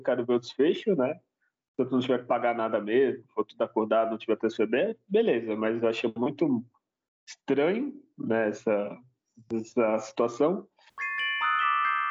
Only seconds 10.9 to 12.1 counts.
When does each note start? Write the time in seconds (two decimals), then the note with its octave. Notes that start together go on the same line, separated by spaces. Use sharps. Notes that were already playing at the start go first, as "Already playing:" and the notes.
10.98 C#6 G#6 A6 C7 D#7
11.18 A6 D7 F#7
11.41 A#5 D#6 E6 F#6 A6
11.59 D6 B6 E7 G7
11.85 G6 A6 C7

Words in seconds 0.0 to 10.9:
quero ver o desfecho, né? Se não tiver que pagar nada mesmo, for tudo acordado, não tiver transfer beleza. Mas eu achei muito estranho né, essa, essa situação.